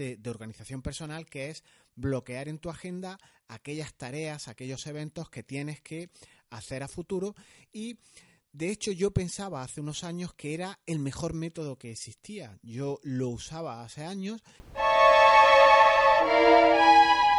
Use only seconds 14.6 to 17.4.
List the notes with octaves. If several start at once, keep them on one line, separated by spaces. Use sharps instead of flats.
C#5 D#5 E5 A5 C#6
E4 A#4 D5 F5
G#5 B5